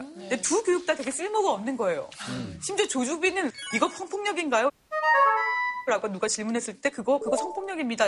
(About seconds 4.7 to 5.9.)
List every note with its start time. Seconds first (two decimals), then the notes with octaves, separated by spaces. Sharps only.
4.92 D#5
5.03 A#5
5.14 C#5
5.25 A4
5.36 B5